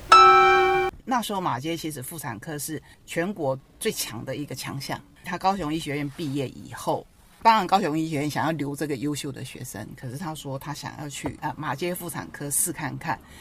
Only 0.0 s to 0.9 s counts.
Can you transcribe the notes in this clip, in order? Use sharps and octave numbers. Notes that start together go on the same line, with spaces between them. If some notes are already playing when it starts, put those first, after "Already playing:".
F#4 G5 E6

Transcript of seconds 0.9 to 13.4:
那时候马街其实妇产科是全国最强的一个强项。他高雄医学院毕业以后，当然高雄医学院想要留这个优秀的学生，可是他说他想要去啊马街妇产科试看看。